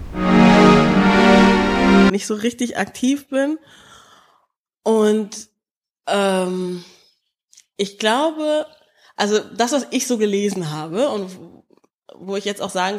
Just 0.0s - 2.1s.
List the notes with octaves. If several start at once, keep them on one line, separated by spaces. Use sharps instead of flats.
D#3 F#3 A#3 D#4 G#4
G3 A#3 D4 F#4 A#4
G3 C4 F4 A#4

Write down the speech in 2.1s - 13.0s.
nicht so richtig aktiv bin. Und ähm, ich glaube, also das, was ich so gelesen habe und wo ich jetzt auch sagen